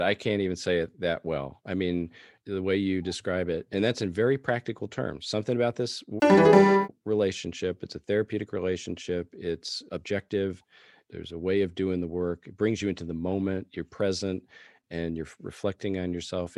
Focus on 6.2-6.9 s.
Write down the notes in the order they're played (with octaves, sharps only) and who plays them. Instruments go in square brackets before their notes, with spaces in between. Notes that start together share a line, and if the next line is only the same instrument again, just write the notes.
[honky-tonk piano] D4
G3
E3
G#4
G3